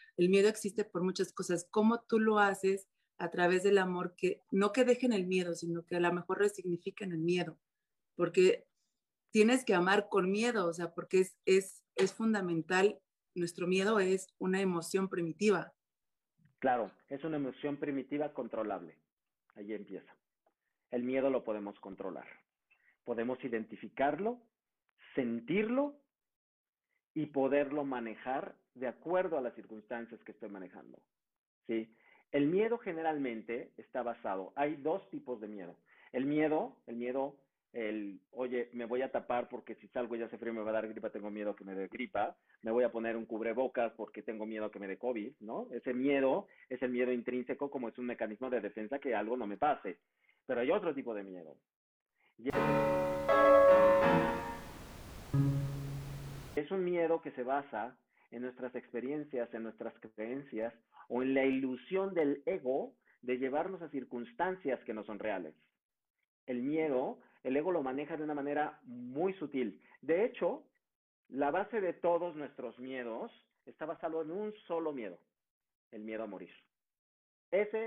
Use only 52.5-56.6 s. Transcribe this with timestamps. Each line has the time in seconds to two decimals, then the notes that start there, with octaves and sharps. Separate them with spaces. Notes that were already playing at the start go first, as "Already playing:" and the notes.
52.53 D2 F#3 A3
53.29 D4 G#4 C#5 E5
53.45 E5
53.68 G#2 F#3
54.01 F2 E3 A#3
55.34 C#3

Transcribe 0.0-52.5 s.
El miedo existe por muchas cosas. ¿Cómo tú lo haces? A través del amor, que no que dejen el miedo, sino que a lo mejor resignifiquen el miedo, porque tienes que amar con miedo, o sea, porque es, es, es fundamental, nuestro miedo es una emoción primitiva. Claro, es una emoción primitiva controlable, ahí empieza. El miedo lo podemos controlar, podemos identificarlo, sentirlo y poderlo manejar de acuerdo a las circunstancias que estoy manejando. ¿sí? El miedo generalmente está basado, hay dos tipos de miedo. El miedo, el miedo, el, oye, me voy a tapar porque si salgo ya hace frío me va a dar gripa, tengo miedo que me dé gripa, me voy a poner un cubrebocas porque tengo miedo que me dé COVID, ¿no? Ese miedo es el miedo intrínseco como es un mecanismo de defensa que algo no me pase. Pero hay otro tipo de miedo. Y